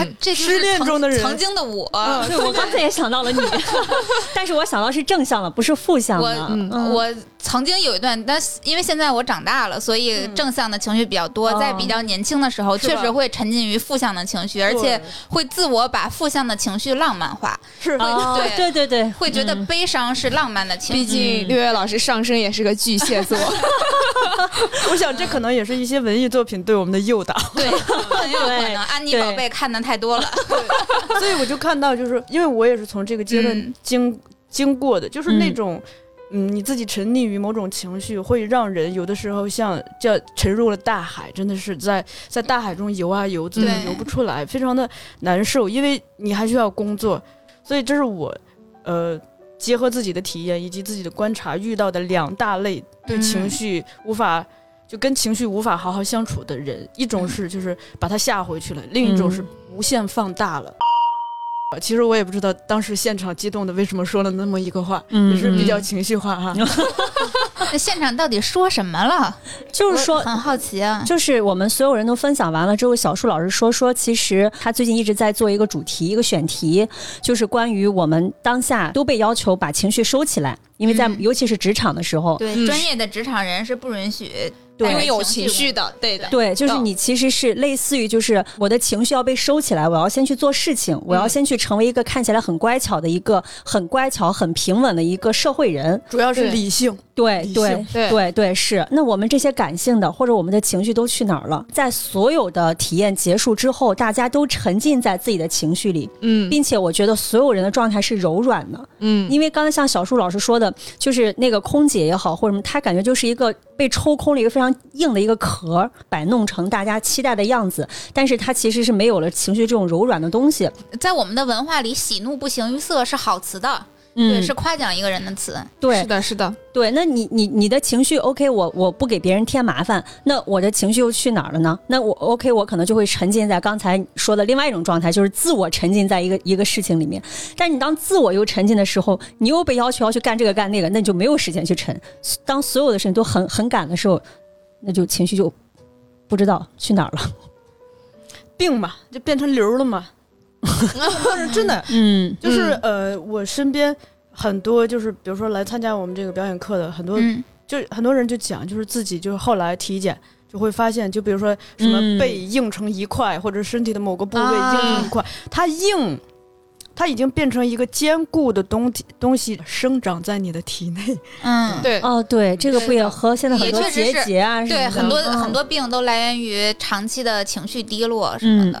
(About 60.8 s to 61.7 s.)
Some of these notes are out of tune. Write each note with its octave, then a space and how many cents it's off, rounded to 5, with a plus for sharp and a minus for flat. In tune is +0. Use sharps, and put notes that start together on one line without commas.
A#5 +20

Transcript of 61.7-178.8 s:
其实我也不知道当时现场激动的为什么说了那么一个话，嗯也是比较嗯情绪化哈。那现场到底说什么了？就是说很好奇啊。就是我们所有人都分享完了之后，小树老师说说，其实他最近一直在做一个主题，一个选题，就是关于我们当下都被要求把情绪收起来，因为在、嗯尤其是职场的时候，对，嗯专业的职场人是不允许对因为有情情绪的，对的，对，就是你其实是类似于就是我的情绪要被收起来，我要先去做事情，我要先去成为一个看起来很乖巧的一个很乖巧、很平稳的一个社会人。主要是理性，对对对对对，是。那我们这些感性的或者我们的情绪都去哪儿了？在所有的体验结束之后，大家都沉浸在自己的情绪里，嗯并且我觉得所有人的状态是柔软的。嗯，因为刚才像小树老师说的，就是那个空姐也好，或者什么，她感觉就是一个被抽空了一个非常硬的一个壳，摆弄成大家期待的样子，但是它其实是没有了情绪这种柔软的东西。在我们的文化里，喜怒不形于色是好词的，嗯对，是夸奖一个人的词。对是的，是的，对，那你你你的情绪 OK，我我不给别人添麻烦，那我的情绪又去哪儿了呢？那我 OK，我可能就会沉浸在刚才说的另外一种状态，就是自我沉浸在一个一个事情里面。但你当自我又沉浸的时候，你又被要求要去干这个干那个，那你就没有时间去沉。当所有的事情都很很赶的时候，那就情绪就不知道去哪儿了。病嘛，就变成瘤了嘛。真的 嗯就是、呃，我身边很多就是比如说来参加我们这个表演课的很多嗯，就很多人就讲，就是自己就是后来体检就会发现，就比如说什么嗯。背硬成一块，或者身体的某个部位啊硬成一块，它硬，它已经变成一个坚固的东体东西生长在你的体内。嗯，对，哦，对，这个不也和现在很多结节啊什么对，很多嗯很多病都来源于长期的情绪低落什么的。